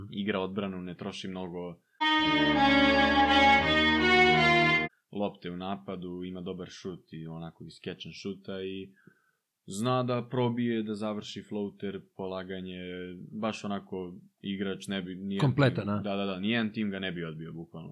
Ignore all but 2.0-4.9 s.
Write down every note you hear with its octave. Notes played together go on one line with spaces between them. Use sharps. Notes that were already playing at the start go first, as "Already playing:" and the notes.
Already playing: D#4
D2 D3
C#4
C#4
D#2 D#3 D#4
F#4
F4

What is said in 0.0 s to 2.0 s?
igra odbranu, ne troši mnogo